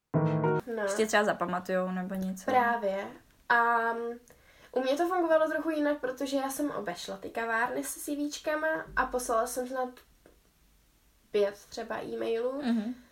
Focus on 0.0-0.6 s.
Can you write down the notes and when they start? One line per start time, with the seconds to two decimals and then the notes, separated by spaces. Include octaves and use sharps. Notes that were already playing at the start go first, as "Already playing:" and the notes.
0.14 A2 D#3 E3 A3
0.44 F#4 A#4